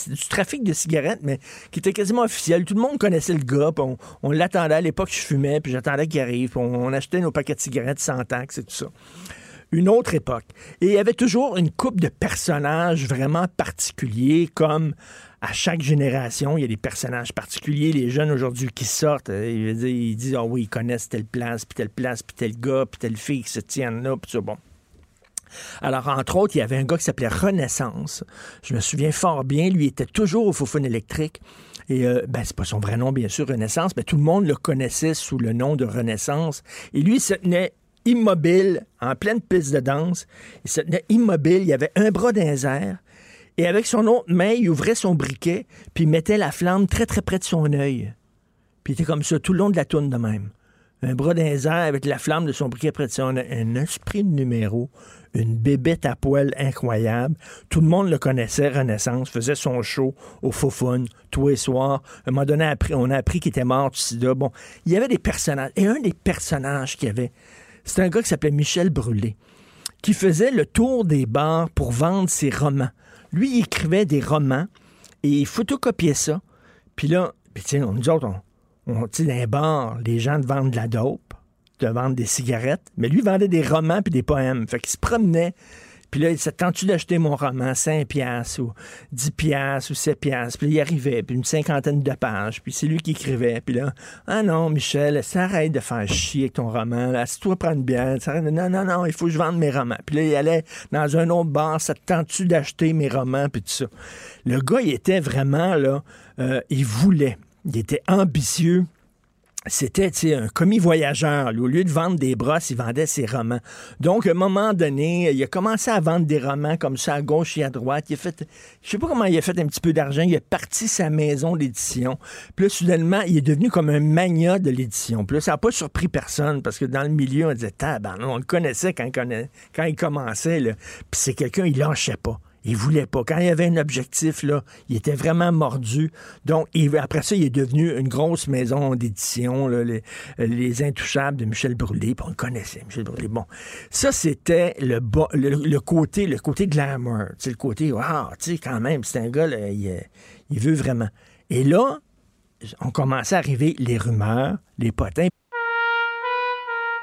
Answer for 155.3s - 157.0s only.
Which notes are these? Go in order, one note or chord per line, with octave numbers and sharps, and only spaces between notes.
A#4
B4
A#4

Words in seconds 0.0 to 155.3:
C'était du trafic de cigarettes, mais qui était quasiment officiel. Tout le monde connaissait le gars. On, on l'attendait à l'époque. Je fumais, puis j'attendais qu'il arrive. On, on, achetait nos paquets de cigarettes sans taxes et tout ça une autre époque. Et il y avait toujours une coupe de personnages vraiment particuliers, comme à chaque génération, il y a des personnages particuliers. Les jeunes aujourd'hui qui sortent, euh, ils, disent, ah oui, ils connaissent telle place, puis telle place, puis tel gars, puis telle fille qui se tiennent là, puis ça, bon. Alors, entre autres, il y avait un gars qui s'appelait Renaissance. Je me souviens fort bien, lui était toujours au Fofone électrique. Et euh, ben, c'est pas son vrai nom, bien sûr, Renaissance, mais tout le monde le connaissait sous le nom de Renaissance. Et lui, il se tenait immobile, en pleine piste de danse. Il se tenait immobile, il avait un bras dans et avec son autre main, il ouvrait son briquet, puis il mettait la flamme très, très près de son œil. Puis il était comme ça tout le long de la tourne de même. Un bras dans avec la flamme de son briquet près de son œil. Un esprit de numéro, une bébête à poil incroyable. Tout le monde le connaissait, Renaissance, faisait son show au Fofun tous les soirs. À un moment donné, on a appris qu'il était mort du sida. Bon, il y avait des personnages. Et un des personnages qu'il y avait, c'est un gars qui s'appelait Michel Brûlé, qui faisait le tour des bars pour vendre ses romans. Lui, il écrivait des romans et il photocopiait ça. Puis là, puis tiens, nous autres, on, on dans les bars, les gens te vendent de la dope, te vendent des cigarettes, mais lui, vendait des romans puis des poèmes. Fait qu'il se promenait puis là, il s'est tu d'acheter mon roman, 5 piastres ou 10 piastres ou 7 piastres? Puis il arrivait, puis une cinquantaine de pages. Puis c'est lui qui écrivait. Puis là, ah non, Michel, ça arrête de faire chier avec ton roman. Là, si toi prends une bière, ça non, non, non, il faut que je vende mes romans. Puis là, il allait dans un autre bar, ça tu d'acheter mes romans, puis tout ça. Le gars, il était vraiment, là, euh, il voulait il était ambitieux c'était un commis voyageur. Au lieu de vendre des brosses, il vendait ses romans. Donc, à un moment donné, il a commencé à vendre des romans comme ça à gauche et à droite. Il a fait, je sais pas comment il a fait un petit peu d'argent. Il a parti sa maison d'édition. Puis là, soudainement, il est devenu comme un mania de l'édition. Puis là, ça n'a pas surpris personne parce que dans le milieu, on disait, on le connaissait quand, quand il commençait. Puis c'est quelqu'un, il lâchait pas. Il voulait pas. Quand il y avait un objectif, là, il était vraiment mordu. Donc, après ça, il est devenu une grosse maison d'édition, les, les, Intouchables de Michel Brûlé. On le connaissait, Michel Brûlé. Bon, ça, c'était le, côté le côté glamour. le côté, wow, tu quand même, c'est un gars, il, il veut vraiment. Et là, on commençait à arriver les rumeurs, les potins.